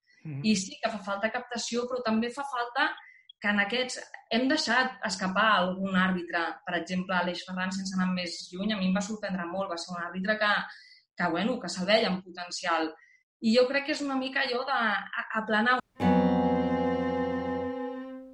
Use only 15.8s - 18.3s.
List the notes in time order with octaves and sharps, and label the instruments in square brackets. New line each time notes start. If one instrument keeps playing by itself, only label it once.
[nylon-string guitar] F2 F#3 B3 [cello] C4 [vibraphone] B4 G#5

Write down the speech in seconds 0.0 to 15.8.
Mm. I sí que fa falta captació, però també fa falta que en aquests hem deixat escapar algun àrbitre. Per exemple, Aleix Ferran, sense anar més lluny, a mi em va sorprendre molt. Va ser un àrbitre que, que, bueno, que se'l veia amb potencial. I jo crec que és una mica allò d'aplanar